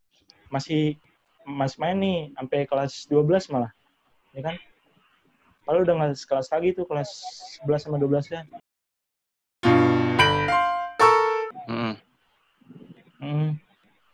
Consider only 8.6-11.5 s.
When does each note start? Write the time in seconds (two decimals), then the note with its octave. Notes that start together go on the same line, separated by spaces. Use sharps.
9.63 G2 B2 F4
10.19 G1 B5 G6 D7 F#7
10.48 F5 C6
10.99 A4 A#4 C#6 E6